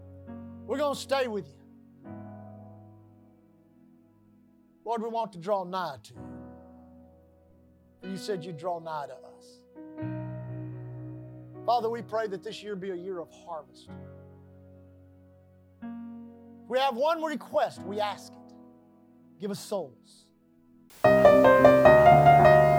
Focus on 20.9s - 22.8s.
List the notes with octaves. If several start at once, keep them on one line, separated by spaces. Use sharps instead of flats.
C2 D#5
D5
C3
C5
C3
D5
D2 D#5
F5
D3
F5
D2
D#5